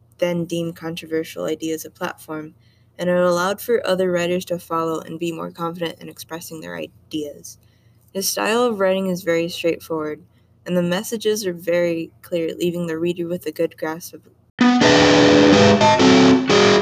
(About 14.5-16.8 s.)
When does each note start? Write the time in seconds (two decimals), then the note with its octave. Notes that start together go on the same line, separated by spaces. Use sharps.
14.61 B3
14.81 D4 G#4 B4 D#5 E5
15.52 G#3 G4 G#4 B4
15.81 D#5 A5
15.99 C4 F#4 A4
16.50 F#4 G#4 D5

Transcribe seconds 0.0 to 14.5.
then deemed controversial ideas a platform, and it allowed for other writers to follow and be more confident in expressing their ideas. His style of writing is very straightforward, and the messages are very clear, leaving the reader with a good grasp of